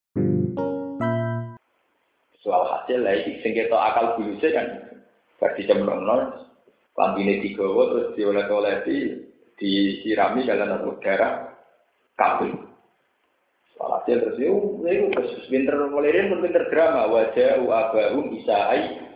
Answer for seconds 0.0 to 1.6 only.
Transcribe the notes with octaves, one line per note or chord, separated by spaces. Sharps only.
G2 B2 D3 F3 G3
C#4 A#4
A#2 E5 B5 G6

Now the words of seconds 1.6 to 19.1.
Soal hasil lagi, sing kita akal bulusnya kan berarti cemplung nol, lambine digawa terus diolet-oleti, disirami dalam darah kabel. Walhasil terus itu, itu terus pinter mulai pun pinter drama wajah abahum isai